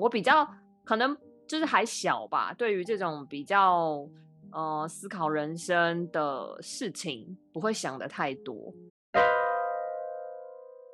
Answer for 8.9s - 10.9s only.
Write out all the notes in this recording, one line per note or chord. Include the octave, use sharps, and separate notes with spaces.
B4 C5 D#5 F5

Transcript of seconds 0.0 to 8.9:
我比较可能就是还小吧，对于这种比较呃思考人生的事情，不会想的太多，